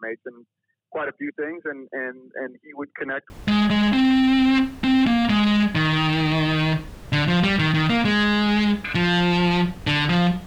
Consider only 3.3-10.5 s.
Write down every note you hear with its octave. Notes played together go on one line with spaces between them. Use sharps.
G#3
G#3
C4
C4
A#3
G#3
D#3
D3
F3
G3
D#3
D#3
A#3
G#3
F3
D3
F3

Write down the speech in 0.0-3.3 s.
Mason quite a few things and and and he would connect